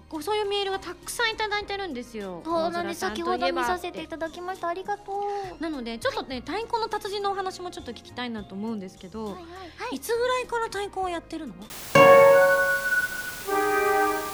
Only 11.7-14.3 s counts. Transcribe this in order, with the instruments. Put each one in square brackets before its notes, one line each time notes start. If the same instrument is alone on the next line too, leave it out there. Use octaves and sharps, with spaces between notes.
[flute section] A#4 F#5 A5 [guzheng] C#5
[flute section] F#6
D#4 G4 G#4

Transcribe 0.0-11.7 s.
そういうメールがたくさんいただいてるんですよ。そうなんです。先ほど見させていたただきました。ありがとう。なのでちょっとね、太鼓の達人のお話もちょっと聞きたいなと思うんですけど、はいはいはい。いつぐらいから太鼓をやってるの？